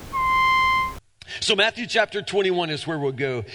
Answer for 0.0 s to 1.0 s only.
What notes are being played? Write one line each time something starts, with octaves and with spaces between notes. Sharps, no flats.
C6